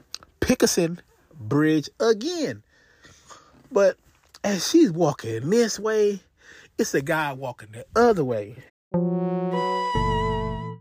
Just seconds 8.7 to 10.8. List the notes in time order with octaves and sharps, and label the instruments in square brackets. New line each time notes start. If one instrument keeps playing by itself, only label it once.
[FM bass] F3 [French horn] F#3
[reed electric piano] B4 [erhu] B5
[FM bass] F#1 [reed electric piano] A#2 E3 A4 [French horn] A3